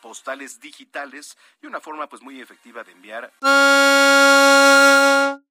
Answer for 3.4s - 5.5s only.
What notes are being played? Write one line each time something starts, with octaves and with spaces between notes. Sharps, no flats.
C#4 F6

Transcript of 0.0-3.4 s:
postales digitales y una forma pues muy efectiva de enviar